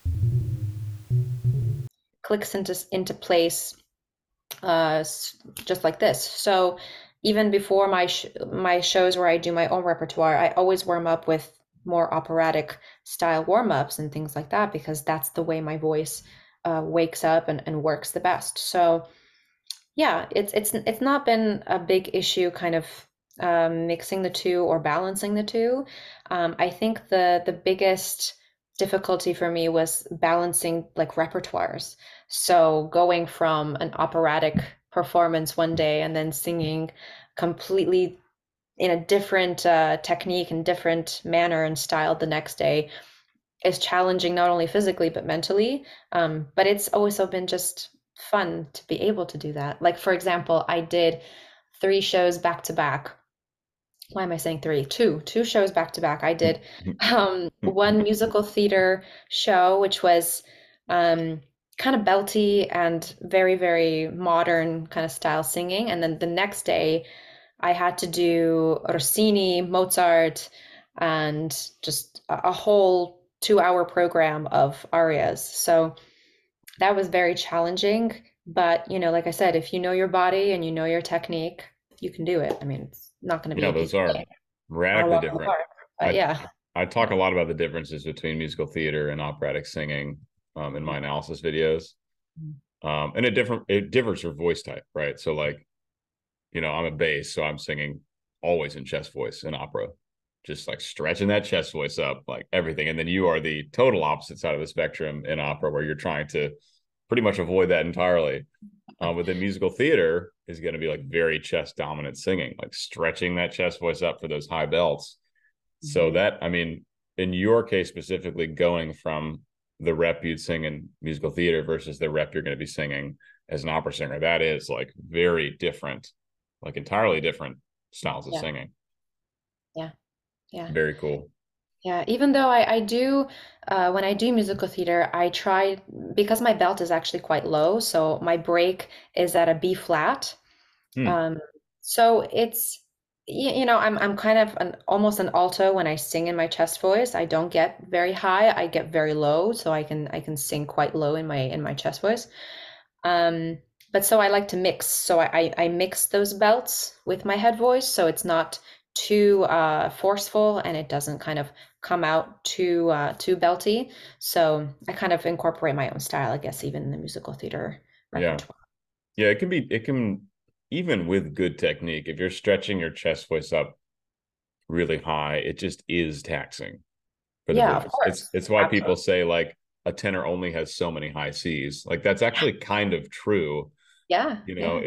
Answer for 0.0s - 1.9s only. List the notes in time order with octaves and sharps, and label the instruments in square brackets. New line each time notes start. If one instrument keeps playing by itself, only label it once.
[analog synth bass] F2
G#2
A#2
B2
G#2
B2
B2
C#3
A#2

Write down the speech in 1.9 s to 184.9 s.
clicks into into place, uh, just like this. So even before my sh- my shows where I do my own repertoire, I always warm up with more operatic style warm ups and things like that because that's the way my voice uh, wakes up and, and works the best. So yeah, it's it's it's not been a big issue kind of um, mixing the two or balancing the two. Um, I think the the biggest difficulty for me was balancing like repertoires. So going from an operatic performance one day and then singing completely in a different uh, technique and different manner and style the next day is challenging not only physically but mentally. Um, but it's also been just fun to be able to do that. Like for example, I did three shows back to back. Why am I saying three? Two, two shows back to back. I did um, one musical theater show, which was um, kind of belty and very, very modern kind of style singing. And then the next day, I had to do Rossini, Mozart, and just a whole two hour program of arias. So that was very challenging. But, you know, like I said, if you know your body and you know your technique, you can do it. I mean, it's not going to be. Yeah, those are radically different. Hard, I, yeah. I talk a lot about the differences between musical theater and operatic singing um, in my analysis videos. Mm-hmm. Um, and it different it differs for voice type, right? So like, you know, I'm a bass, so I'm singing always in chest voice in opera just like stretching that chest voice up, like everything. And then you are the total opposite side of the spectrum in opera, where you're trying to pretty much avoid that entirely. Uh, but the musical theater is going to be like very chest dominant singing, like stretching that chest voice up for those high belts. Mm-hmm. So that, I mean, in your case specifically, going from the rep you'd sing in musical theater versus the rep you're going to be singing as an opera singer, that is like very different, like entirely different styles of yeah. singing. Yeah. Yeah. Very cool. Yeah, even though I, I do, uh, when I do musical theater, I try, because my belt is actually quite low, so my break is at a B flat. Hmm. Um, so it's, you, you know, I'm, I'm kind of an almost an alto when I sing in my chest voice. I don't get very high, I get very low, so I can I can sing quite low in my in my chest voice. Um, but so I like to mix. So I, I, I mix those belts with my head voice, so it's not too uh, forceful and it doesn't kind of come out too uh, too belty. So I kind of incorporate my own style, I guess, even in the musical theater repertoire. Yeah. yeah, it can be. It can even with good technique. If you're stretching your chest voice up really high, it just is taxing. yeah, of course. It's, it's why Absolutely. people say like a tenor only has so many high C's. Like that's actually kind of true. Yeah. You know, yeah.